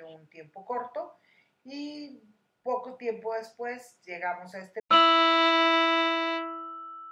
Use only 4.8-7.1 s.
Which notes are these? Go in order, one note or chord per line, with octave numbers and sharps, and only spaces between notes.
E4 E6 F#7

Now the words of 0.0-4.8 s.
un tiempo corto y poco tiempo después llegamos a este